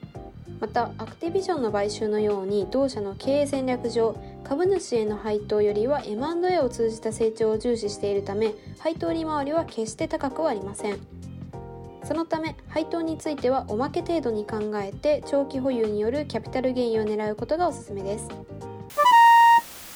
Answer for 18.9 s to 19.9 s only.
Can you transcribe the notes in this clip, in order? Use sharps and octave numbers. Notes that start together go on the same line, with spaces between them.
D5
B5
A#5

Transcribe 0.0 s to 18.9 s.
またアクティビジョンの買収のように同社の経営戦略上株主への配当よりは M&A を通じた成長を重視しているため配当利回りは決して高くはありません。そのため配当についてはおまけ程度に考えて長期保有によるキャピタルゲインを狙うことがおすすめです。